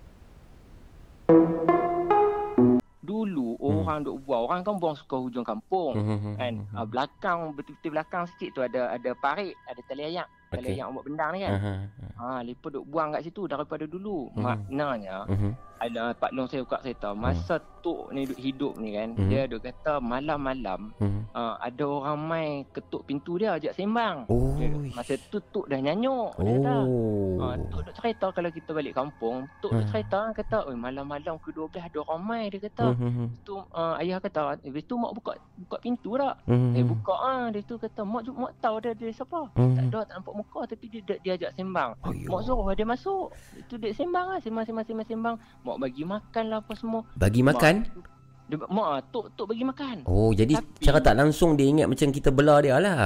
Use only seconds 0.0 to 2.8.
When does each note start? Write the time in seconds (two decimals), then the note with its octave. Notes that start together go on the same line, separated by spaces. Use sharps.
1.29 E3
1.69 F4
2.10 G#4
2.58 B2